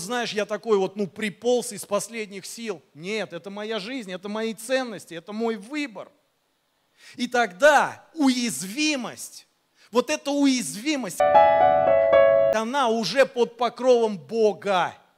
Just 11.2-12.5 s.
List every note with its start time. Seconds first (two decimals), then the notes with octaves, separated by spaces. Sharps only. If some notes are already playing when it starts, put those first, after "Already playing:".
Already playing: D5 E5 F#5
11.34 E5 G#5
11.60 D5 F#5
11.87 C#5 E5
12.13 C#5 E5